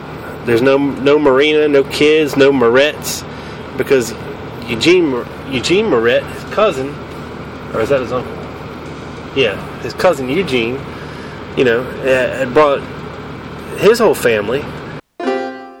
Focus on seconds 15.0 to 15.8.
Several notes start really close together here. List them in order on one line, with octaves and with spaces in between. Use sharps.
F4 C4 G4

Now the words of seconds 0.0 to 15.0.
There's no no Marina, no kids, no Murrets, because Eugene Eugene Murret, his cousin, or is that his uncle? Yeah, his cousin Eugene, you know, had brought his whole family.